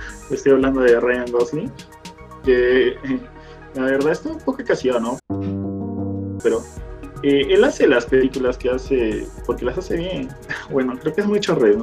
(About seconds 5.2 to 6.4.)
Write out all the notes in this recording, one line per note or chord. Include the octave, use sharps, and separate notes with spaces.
G2
G3
G2
A#3
G2